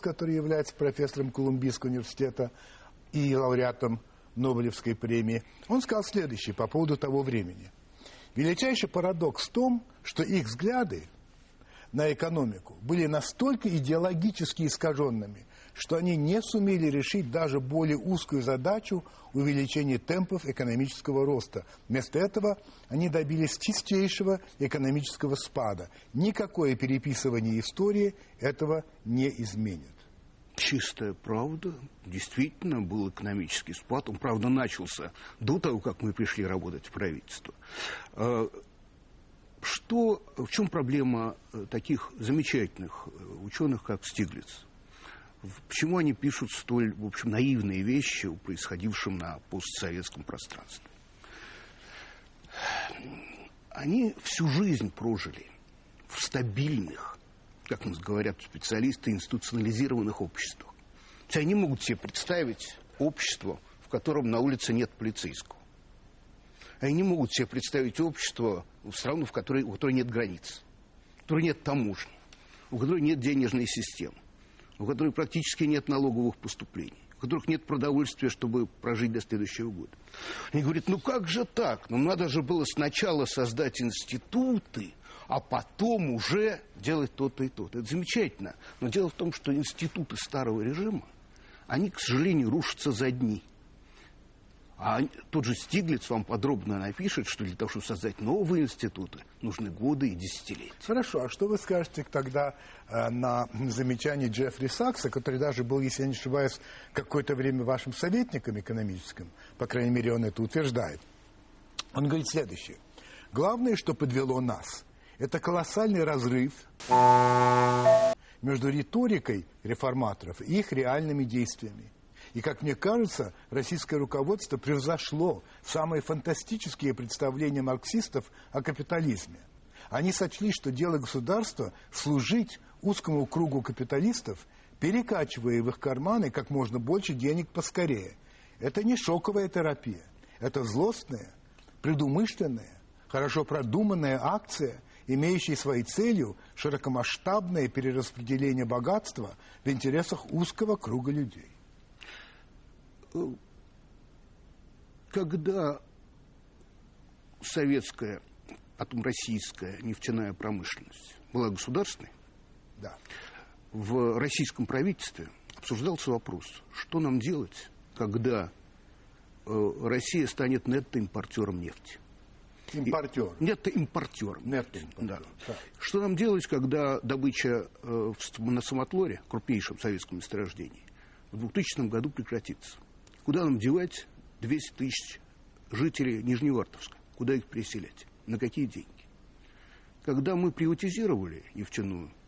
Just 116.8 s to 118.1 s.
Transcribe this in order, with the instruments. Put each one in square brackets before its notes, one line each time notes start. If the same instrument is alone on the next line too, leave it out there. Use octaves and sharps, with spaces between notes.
[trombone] B2 [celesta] A5
[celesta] E5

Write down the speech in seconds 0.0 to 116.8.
который является профессором Колумбийского университета и лауреатом Нобелевской премии. Он сказал следующее по поводу того времени. Величайший парадокс в том, что их взгляды на экономику были настолько идеологически искаженными, что они не сумели решить даже более узкую задачу увеличения темпов экономического роста. Вместо этого они добились чистейшего экономического спада. Никакое переписывание истории этого не изменит. Чистая правда. Действительно, был экономический спад. Он, правда, начался до того, как мы пришли работать в правительство. А, что, в чем проблема э, таких замечательных э, ученых, как Стиглиц? Почему они пишут столь, в общем, наивные вещи о происходившем на постсоветском пространстве? Они всю жизнь прожили в стабильных, как нас говорят специалисты, институционализированных обществах. То есть они могут себе представить общество, в котором на улице нет полицейского. Они не могут себе представить общество, в страну, в которой, у которой нет границ, у которой нет таможни, у которой нет денежной системы, у которой практически нет налоговых поступлений, у которых нет продовольствия, чтобы прожить до следующего года. Они говорят, ну как же так? Ну надо же было сначала создать институты, а потом уже делать то-то и то-то. Это замечательно. Но дело в том, что институты старого режима, они, к сожалению, рушатся за дни– а тот же Стиглиц вам подробно напишет, что для того, чтобы создать новые институты, нужны годы и десятилетия. Хорошо, а что вы скажете тогда э, на замечание Джеффри Сакса, который даже был, если я не ошибаюсь, какое-то время вашим советником экономическим, по крайней мере, он это утверждает. Он говорит следующее. Главное, что подвело нас, это колоссальный разрыв